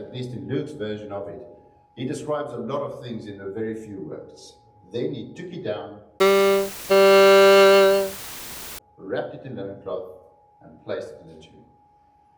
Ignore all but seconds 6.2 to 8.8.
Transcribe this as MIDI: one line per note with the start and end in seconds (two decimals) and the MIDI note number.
6.21 6.64 55
6.91 8.11 55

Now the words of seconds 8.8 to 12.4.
wrapped it in linen cloth, and placed it in the tomb.